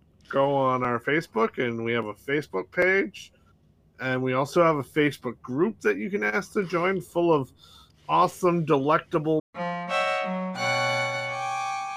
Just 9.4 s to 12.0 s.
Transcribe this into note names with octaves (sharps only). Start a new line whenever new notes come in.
F3
C#5 D#5 E5 F#5 G5
F#3
B2 C#5 F#5 G5 F#6 A6
G5 G#5 C#6 D6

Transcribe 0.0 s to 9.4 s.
go on our Facebook, and we have a Facebook page. And we also have a Facebook group that you can ask to join, full of awesome, delectable